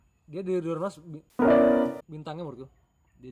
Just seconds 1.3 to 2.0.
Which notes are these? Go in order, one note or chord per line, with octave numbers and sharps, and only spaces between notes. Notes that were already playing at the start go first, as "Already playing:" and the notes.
B3 C#4 E4 A#4 D5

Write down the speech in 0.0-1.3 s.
dia di 2016 bi-